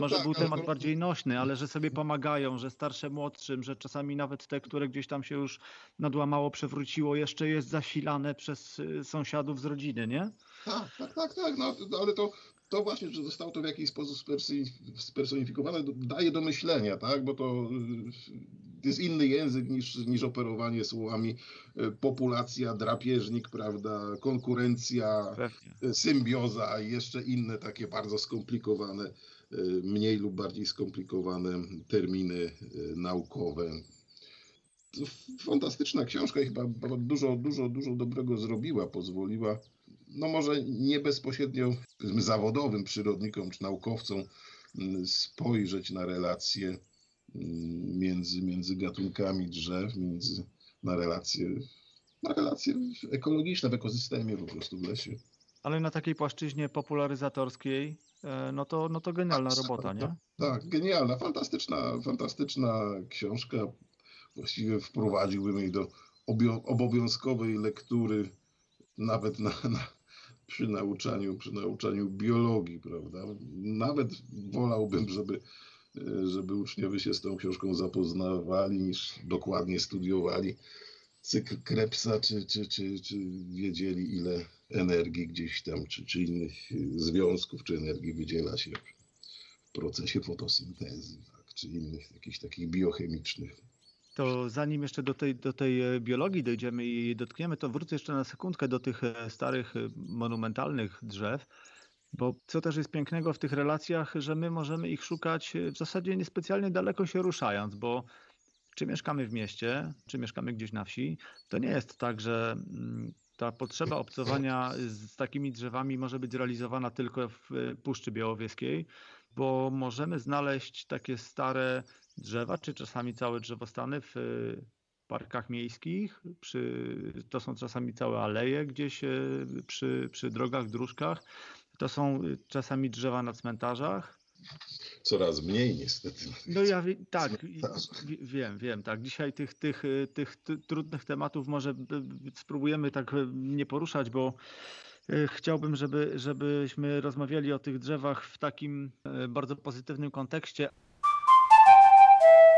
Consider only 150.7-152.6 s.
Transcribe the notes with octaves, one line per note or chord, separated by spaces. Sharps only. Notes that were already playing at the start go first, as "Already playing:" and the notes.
D6
C6
A5
G5
G5
G5
E5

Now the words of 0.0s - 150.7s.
może tak, był temat bardziej nośny, ale że sobie pomagają, że starsze młodszym, że czasami nawet te, które gdzieś tam się już nadłamało, przewróciło, jeszcze jest zasilane przez y, sąsiadów z rodziny, nie? Tak, tak, tak, tak, no, ale to, to właśnie, że zostało to w jakiś sposób spersonifikowane, daje do myślenia, tak? bo to y, jest inny język niż, niż operowanie słowami y, populacja, drapieżnik, prawda, konkurencja, Pewnie. symbioza i jeszcze inne takie bardzo skomplikowane, y, mniej lub bardziej skomplikowane terminy naukowe fantastyczna książka i chyba dużo, dużo, dużo dobrego zrobiła, pozwoliła, no może nie bezpośrednio zawodowym przyrodnikom czy naukowcom mm, spojrzeć na relacje mm, między, między gatunkami drzew, między, na relacje, na relacje ekologiczne w ekosystemie po prostu w lesie. Ale na takiej płaszczyźnie popularyzatorskiej, e, no to, no to genialna tak, robota, nie? Tak, genialna, fantastyczna, fantastyczna książka właściwie wprowadziłbym jej do obowiązkowej lektury nawet na, na, przy, nauczaniu, przy nauczaniu biologii, prawda? Nawet wolałbym, żeby, żeby uczniowie się z tą książką zapoznawali, niż dokładnie studiowali cykl Krebsa, czy, czy, czy, czy wiedzieli, ile energii gdzieś tam, czy, czy innych związków, czy energii wydziela się w procesie fotosyntezy, tak, czy innych jakichś takich biochemicznych to zanim jeszcze do tej, do tej e, biologii dojdziemy i dotkniemy, to wrócę jeszcze na sekundkę do tych e, starych, e, monumentalnych drzew, bo co też jest pięknego w tych relacjach, że my możemy ich szukać w zasadzie niespecjalnie daleko się ruszając, bo czy mieszkamy w mieście, czy mieszkamy gdzieś na wsi, to nie jest tak, że mm, ta potrzeba obcowania z takimi drzewami może być realizowana tylko w Puszczy Białowieskiej, bo możemy znaleźć takie stare drzewa, czy czasami całe drzewostany w parkach miejskich, przy, to są czasami całe aleje gdzieś e, przy, przy drogach, dróżkach, to są czasami drzewa na cmentarzach, coraz mniej niestety. No ja tak, wiem, wiem, tak. Dzisiaj tych, tych, tych trudnych tematów może spróbujemy tak nie poruszać, bo e, chciałbym, żeby, żebyśmy rozmawiali o tych drzewach w takim e, bardzo pozytywnym kontekście,